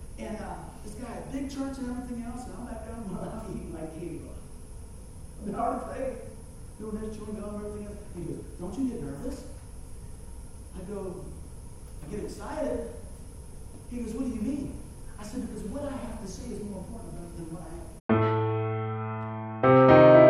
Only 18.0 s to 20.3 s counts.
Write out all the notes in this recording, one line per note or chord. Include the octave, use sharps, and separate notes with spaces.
A2 A3
C3 C4
D#3 D#4
E4